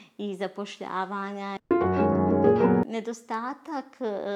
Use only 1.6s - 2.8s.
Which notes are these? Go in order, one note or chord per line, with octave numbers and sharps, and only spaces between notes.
F4
F#2 F#4
D#3 G#3 C#4
F#2
D#3 G#3 C#4
A#2 G#4
F#3 B3 A#4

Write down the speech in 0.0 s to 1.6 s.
i zapošljavanja.